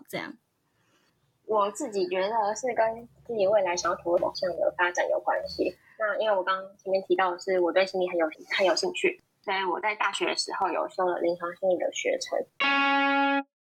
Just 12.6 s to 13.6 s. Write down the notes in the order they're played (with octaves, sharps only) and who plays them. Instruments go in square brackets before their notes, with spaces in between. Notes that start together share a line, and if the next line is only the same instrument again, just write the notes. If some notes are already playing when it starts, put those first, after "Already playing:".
[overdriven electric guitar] C#4 C#5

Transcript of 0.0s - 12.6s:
这样？我自己觉得是跟自己未来想要投入方向的发展有关系。那因为我刚前面提到的是，我对心理很有很有兴趣，所以我在大学的时候有修了临床心理的学程。